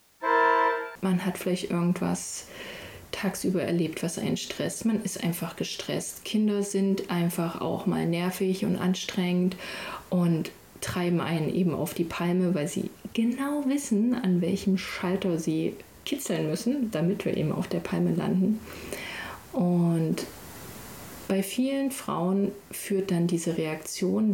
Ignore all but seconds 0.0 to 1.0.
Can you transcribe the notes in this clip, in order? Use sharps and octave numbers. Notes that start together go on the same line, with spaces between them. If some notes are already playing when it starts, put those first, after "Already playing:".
E4 A#4 C5 A5